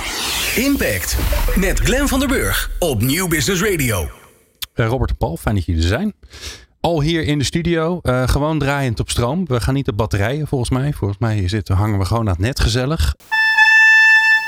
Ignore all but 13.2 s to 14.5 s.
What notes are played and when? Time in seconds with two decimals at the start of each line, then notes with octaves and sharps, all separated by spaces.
13.32 A5
13.57 A5